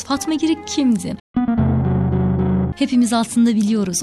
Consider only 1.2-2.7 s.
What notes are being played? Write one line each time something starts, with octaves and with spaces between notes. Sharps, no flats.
B3
A#3
E2 C3 A3
F#3
F#3
F#3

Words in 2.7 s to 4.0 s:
Hepimiz aslında biliyoruz.